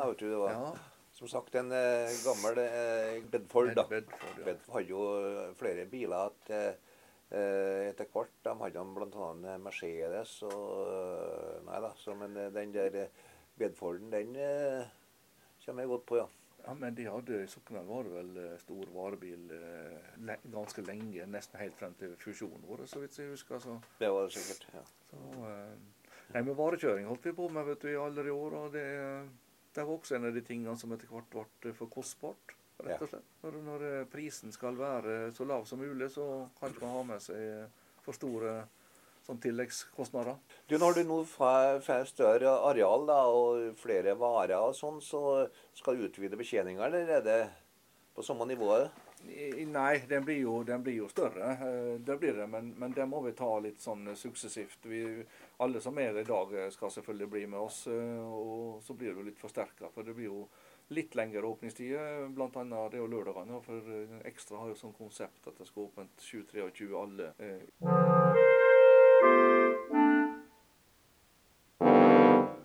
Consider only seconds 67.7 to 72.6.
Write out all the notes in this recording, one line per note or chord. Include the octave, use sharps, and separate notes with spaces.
E2 D3 E3 F3
A#4 C5
A3 B3 F4 G4 C5 C6
A3 A#3 C4 D4
F2 D3 D#3 G3 B3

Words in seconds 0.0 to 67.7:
vet du. Det var, ja. Som sagt, en eh, gammel eh, Bedford. da. Bedford, ja. Bedford hadde jo flere biler. at eh, etter hvert de hadde bl.a. Mercedes og Nei da, så, men den der Bedforden, den kommer jeg godt på, ja. Ja, Men de hadde i Sokndal var det vel stor varebil le, ganske lenge, nesten helt frem til fusjonen vår, så vidt jeg husker. Så. Det var det sikkert, ja. Så, Nei, med Varekjøring holdt vi på med vet du, i alle år. og det, det var også en av de tingene som etter hvert ble for kostbart. rett og slett. Når, når prisen skal være så lav som mulig, så kan ikke man ha med seg for store sånn tilleggskostnader. Du, Når du nå får større areal da, og flere varer, og sånn, så skal du utvide betjeninga, eller er det på samme nivå? Nei, den blir jo, den blir jo større. Eh, det blir det, men, men, det må vi ta litt sånn suksessivt. Vi, alle som er i dag, skal selvfølgelig bli med oss. Eh, og så blir det jo litt forsterka. For det blir jo litt lengre åpningstider, bl.a. det og lørdagene. For eh, Ekstra har jo sånn konsept at det skal åpent 7-23 alle,